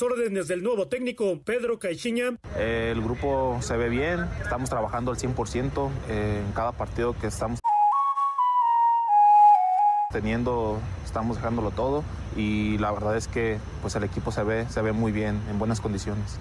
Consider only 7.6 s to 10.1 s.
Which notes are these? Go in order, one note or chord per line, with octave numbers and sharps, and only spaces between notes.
A#5
G#5
C#6
C#6
B5
A#5
G#5
F#5
G#5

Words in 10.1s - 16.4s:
teniendo estamos dejándolo todo y la verdad es que pues el equipo se ve, se ve muy bien, en buenas condiciones.